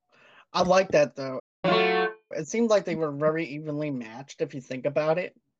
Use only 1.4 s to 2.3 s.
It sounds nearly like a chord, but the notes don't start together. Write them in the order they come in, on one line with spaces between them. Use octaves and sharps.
F#3 F4 A3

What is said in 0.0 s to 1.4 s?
I like that though.